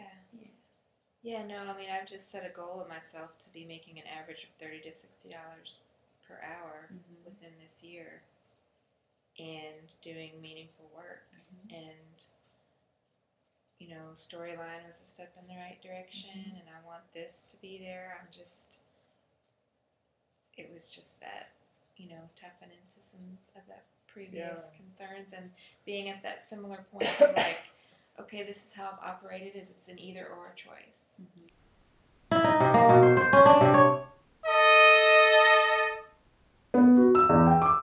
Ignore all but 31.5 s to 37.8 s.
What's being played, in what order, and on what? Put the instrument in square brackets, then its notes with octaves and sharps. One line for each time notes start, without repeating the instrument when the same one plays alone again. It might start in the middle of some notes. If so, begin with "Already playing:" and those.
[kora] E4
D#4
C3
A#3
B2
C5
C5
C#4
D4
C3
C#5
[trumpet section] A4 D#5
[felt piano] B3
F#4
E6
E2
G5
D6